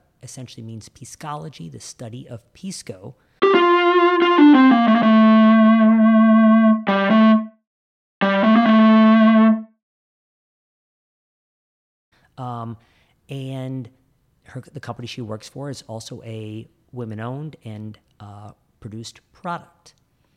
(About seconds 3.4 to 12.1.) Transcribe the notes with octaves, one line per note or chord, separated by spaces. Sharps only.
G4
F4
F4
D4
C4
A#3
A3
A#3
A3
G3
A3
G3
A3
A#3
A3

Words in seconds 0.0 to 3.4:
essentially means piscology, the study of pisco.